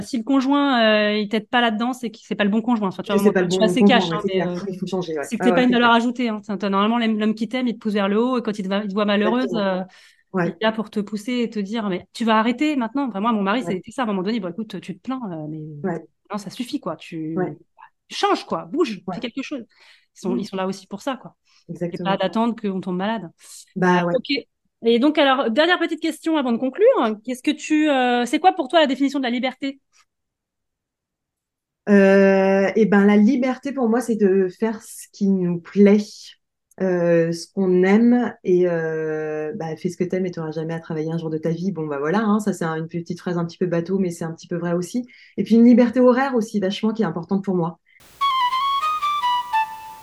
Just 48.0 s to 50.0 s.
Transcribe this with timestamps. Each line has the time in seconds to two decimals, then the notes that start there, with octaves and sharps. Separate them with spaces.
48.21 C#6
48.30 C6
48.41 B5
48.51 C6
48.61 C#6
48.82 D#6
49.01 D6
49.22 B5
49.53 A5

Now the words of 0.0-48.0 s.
Si le conjoint euh, il t'aide pas là-dedans, c'est que c'est pas le bon conjoint. Enfin, tu vois, pas le bon assez cash. Hein, il faut changer. Ouais. C'est que t'es ah, pas une valeur ajoutée. Hein. Normalement, l'homme qui t'aime, il te pousse vers le haut et quand il te, il te voit malheureuse. Ouais. Il est là pour te pousser et te dire, mais tu vas arrêter maintenant. Vraiment, mon mari, c'était ça à un moment donné. Bon, écoute, tu te plains, mais non, ça suffit, quoi. Tu change, quoi. Bouge, fais quelque chose. Ils sont, ils sont là aussi pour ça, quoi. Exactement. Et pas d'attendre qu'on tombe malade. Bah ouais. Ok. Et donc, alors, dernière petite question avant de conclure. Qu'est-ce que tu, euh, c'est quoi pour toi la définition de la liberté? Euh, Et eh ben, la liberté pour moi, c'est de faire ce qui nous plaît, euh, ce qu'on aime et euh, bah, fais ce que t'aimes et tu n'auras jamais à travailler un jour de ta vie. Bon, bah voilà, hein, ça c'est une petite phrase un petit peu bateau, mais c'est un petit peu vrai aussi. Et puis une liberté horaire aussi, vachement, qui est importante pour moi.